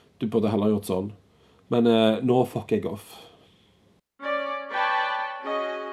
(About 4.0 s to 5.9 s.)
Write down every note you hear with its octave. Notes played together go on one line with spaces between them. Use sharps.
C#4 D5
B4 C#5 D5 G5 A5 B5
C#4 F#4 G#4 D#5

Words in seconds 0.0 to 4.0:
'Du burde heller gjort sånn'. Men eh, nå fucker jeg off.